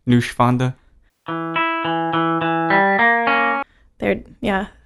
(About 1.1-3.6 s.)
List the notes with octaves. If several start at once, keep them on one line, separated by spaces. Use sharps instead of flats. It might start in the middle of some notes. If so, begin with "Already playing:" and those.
E3
E4
E3
E3
E3
G3
A#3
C#4